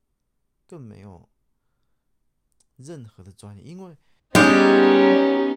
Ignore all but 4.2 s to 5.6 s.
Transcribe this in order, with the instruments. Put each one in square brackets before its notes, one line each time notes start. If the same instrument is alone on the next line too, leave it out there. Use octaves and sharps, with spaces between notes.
[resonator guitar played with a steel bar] G3 G#3 [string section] B3 C#4 D#4 [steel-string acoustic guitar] G4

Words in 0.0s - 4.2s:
更没有任何的专业，因为